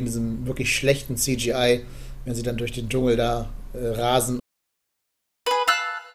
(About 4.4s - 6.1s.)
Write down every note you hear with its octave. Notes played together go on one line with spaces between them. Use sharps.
G#4 B4
F5 A5 E6 F#6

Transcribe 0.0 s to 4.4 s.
diesem wirklich schlechten CGI, wenn sie dann durch den Dschungel da äh, rasen